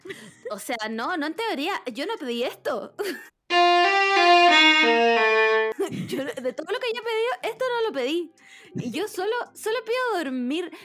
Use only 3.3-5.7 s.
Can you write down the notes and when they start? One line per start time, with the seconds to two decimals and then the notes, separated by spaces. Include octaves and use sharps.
3.50 F4
3.84 G4
4.17 F4
4.50 D#4
4.83 A#3
5.16 A3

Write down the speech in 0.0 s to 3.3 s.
O sea, no, no en teoría. Yo no pedí esto.